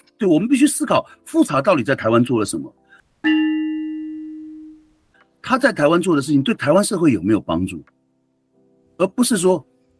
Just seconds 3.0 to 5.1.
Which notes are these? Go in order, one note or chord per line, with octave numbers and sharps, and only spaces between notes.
D#4 A6 B6 F7 F#7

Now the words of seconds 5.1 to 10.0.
他在台湾做的事情对台湾社会有没有帮助，而不是说